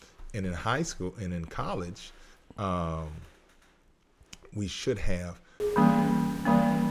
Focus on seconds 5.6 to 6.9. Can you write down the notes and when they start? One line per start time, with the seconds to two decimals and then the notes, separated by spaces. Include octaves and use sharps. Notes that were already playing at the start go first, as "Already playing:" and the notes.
Already playing: G#4
5.76 E3 G3 A#3 C#4
6.45 E3 G3 A#3 C#4